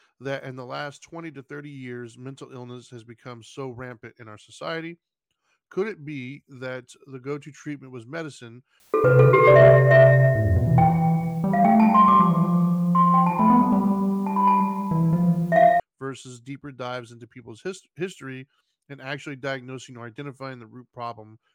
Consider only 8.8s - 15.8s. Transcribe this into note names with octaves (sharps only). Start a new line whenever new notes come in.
A4
C3 B4
A4
D3
G4
C3 D5
E5
D5
E5
A2
F2
B2
E3
G5
G3
F5
A3 G5
A5
G3
C6
G3 D6
F3
E3
F3
C6
G5
A5
A3 B5
B3
G3
G3
A5
B5
A5
E3
F3
E5
F5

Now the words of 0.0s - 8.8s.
that in the last 20 to 30 years, mental illness has become so rampant in our society? Could it be that the go to treatment was medicine